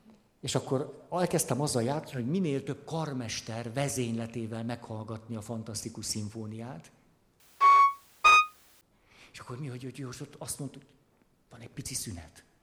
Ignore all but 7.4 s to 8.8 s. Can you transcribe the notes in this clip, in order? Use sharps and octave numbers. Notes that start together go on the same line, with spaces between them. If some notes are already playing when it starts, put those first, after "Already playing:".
C#6
D#6